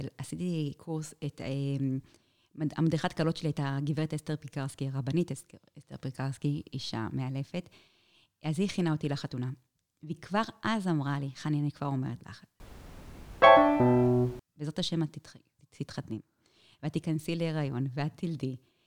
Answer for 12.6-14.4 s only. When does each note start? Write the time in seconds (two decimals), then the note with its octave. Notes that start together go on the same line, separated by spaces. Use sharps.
13.42 C5 C#5 E5 G5 A5 C#6
13.57 D4
13.80 B2